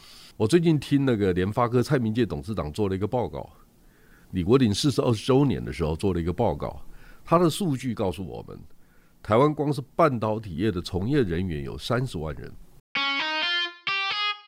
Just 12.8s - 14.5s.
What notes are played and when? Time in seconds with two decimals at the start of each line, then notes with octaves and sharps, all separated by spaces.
12.96 C#4
13.19 D#4
13.42 F4
13.88 G4
14.11 G#4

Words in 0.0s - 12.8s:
我最近听那个联发科蔡明介董事长做了一个报告，李国鼎逝世二十周年的时候做了一个报告，他的数据告诉我们。台湾光是半导体业的从业人员有三十万人，